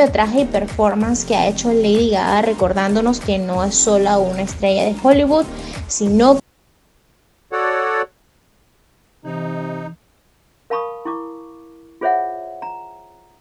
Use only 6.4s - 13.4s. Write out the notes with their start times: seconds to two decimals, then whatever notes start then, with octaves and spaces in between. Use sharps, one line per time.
7.52 F#4 A4 C#5 D5 F#5
9.25 C3 E3 D#4
10.70 A#4 F5 A5 B5 C#6 D#6
11.05 E4 C#6 D6
12.01 F4 G#4 C5 C#5 E5 F#5
12.62 A#5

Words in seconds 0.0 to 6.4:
de traje y performance que ha hecho Lady Gaga recordándonos que no es sola una estrella de Hollywood, sino